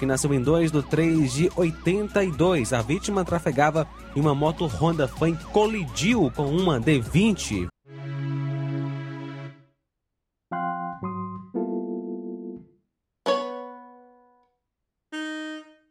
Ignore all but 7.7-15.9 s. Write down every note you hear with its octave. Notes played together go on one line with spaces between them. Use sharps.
C#3 E4
F3 C4 F5 G5 C6 F#6
G#2 F#3 C6 D#6
G3 A#3 B3 E4 F4 A4
B3 B4 C#5
D#4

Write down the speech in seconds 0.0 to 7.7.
nasceu em 2 de 3 de 82. A vítima trafegava em uma moto Honda Fan colidiu com uma D20